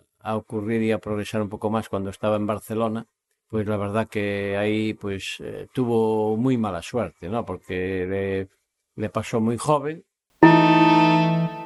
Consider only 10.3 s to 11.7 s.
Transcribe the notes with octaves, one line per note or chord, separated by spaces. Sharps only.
E3 A3 D#4 E4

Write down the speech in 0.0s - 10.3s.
a, ocurrir y a progresar un poco más cuando estaba en Barcelona, pues la verdad que ahí pues eh, tuvo muy mala suerte, ¿no? Porque le, le pasó muy joven